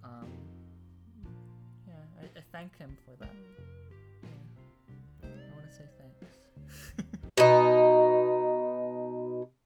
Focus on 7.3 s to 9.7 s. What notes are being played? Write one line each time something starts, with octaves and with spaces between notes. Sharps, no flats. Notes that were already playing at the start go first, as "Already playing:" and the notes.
B2 D#4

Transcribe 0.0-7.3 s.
Um, yeah, I, I thank him for that. Yeah. I want to say thanks.